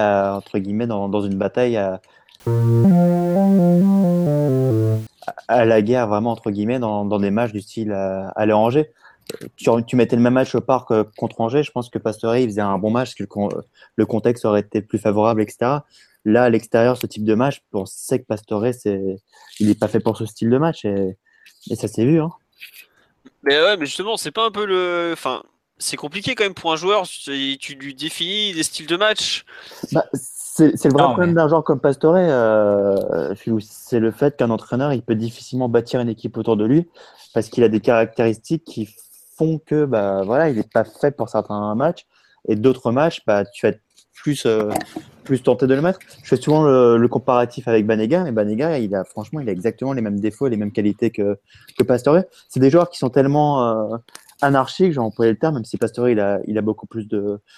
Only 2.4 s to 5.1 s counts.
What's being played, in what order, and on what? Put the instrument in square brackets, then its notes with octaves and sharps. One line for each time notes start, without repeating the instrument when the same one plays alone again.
[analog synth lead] A#2
G3
F3
G3
F3
G3
F3
D3
C3
A2